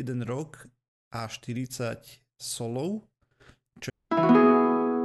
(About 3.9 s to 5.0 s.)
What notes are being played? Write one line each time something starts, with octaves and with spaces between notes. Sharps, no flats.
E4
E3
F#4
B3
G#4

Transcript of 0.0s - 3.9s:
jeden rok a 40 solov, čo